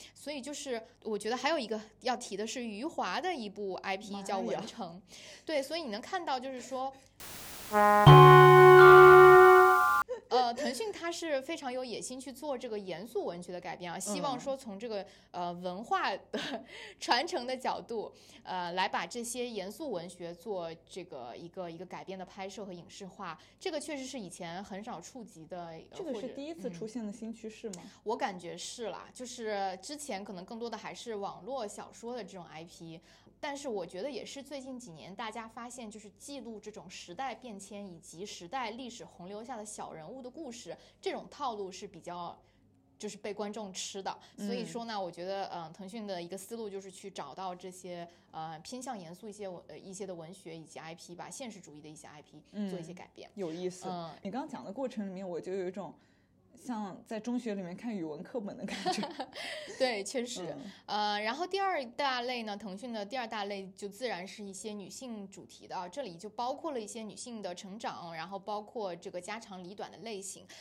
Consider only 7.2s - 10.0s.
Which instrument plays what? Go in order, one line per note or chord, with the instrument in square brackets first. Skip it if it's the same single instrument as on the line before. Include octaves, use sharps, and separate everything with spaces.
[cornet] G#3
[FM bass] D3 [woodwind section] F#4 [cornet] F#5 [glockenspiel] G#5 C6 G7
[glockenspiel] D6 F6 F#6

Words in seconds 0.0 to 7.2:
所以就是我觉得还有一个要提的是余华的一部 IP 叫《文成》，对，所以你能看到就是说。